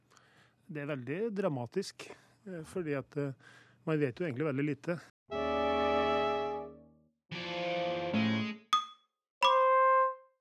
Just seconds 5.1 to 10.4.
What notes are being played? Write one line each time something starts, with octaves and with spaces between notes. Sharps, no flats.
D#2 C#4 G#4 D5 E5
E3 F3 D5
A2 G#3 A3 C#4
D#6
C5 B5 D6